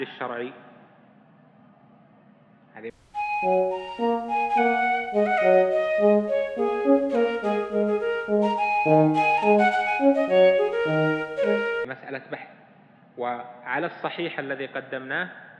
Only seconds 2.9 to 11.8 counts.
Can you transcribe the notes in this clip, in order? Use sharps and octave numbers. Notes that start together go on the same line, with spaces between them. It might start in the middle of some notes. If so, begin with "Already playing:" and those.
G#5
F#3
A#5
A#3
G#5
G#5
A#3 F#5
G#3 D#5
F#5
F#3 D#5
D#5
G#3
C#5
A#3 G#4
C#4
C#5
A#3 A#4
G#3 G#4
G#3 A#4
G#4
A#4
G#3
A#5
G#5
D#3
G#5
A#5
G#3 G#5
F#5
F#5
G#5
C#4
D#5
F#3 C#5
G#4
A#4
D#3
C#5
G#3 A#4